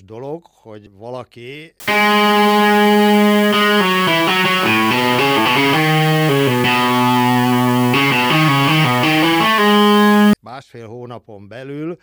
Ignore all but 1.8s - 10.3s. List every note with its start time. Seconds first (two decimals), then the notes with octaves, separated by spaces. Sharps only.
1.88 G#3
3.54 G#3
3.80 F#3
4.08 E3
4.27 F#3
4.45 F#3
4.63 A2
4.91 B2
5.18 C#3
5.37 A2
5.45 B2
5.55 C#3
5.73 D#3
6.29 C#3
6.47 B2
6.64 B2
7.93 C#3
8.12 B2
8.30 D#3
8.48 C#3
8.67 D#3
8.84 B2
9.03 D#3
9.22 E3
9.40 A3
9.58 G#3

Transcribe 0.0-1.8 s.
dolog, hogy valaki